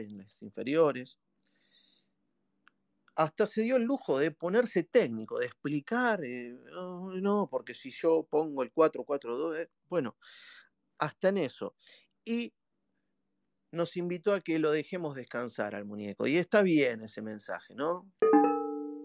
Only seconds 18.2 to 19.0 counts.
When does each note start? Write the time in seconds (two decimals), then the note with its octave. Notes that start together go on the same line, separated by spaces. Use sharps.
18.22 A4
18.33 D4
18.44 A#4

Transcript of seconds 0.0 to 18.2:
en las inferiores. Hasta se dio el lujo de ponerse técnico, de explicar, eh, no, porque si yo pongo el 4-4-2, eh, bueno, hasta en eso. Y nos invitó a que lo dejemos descansar al muñeco. Y está bien ese mensaje, ¿no?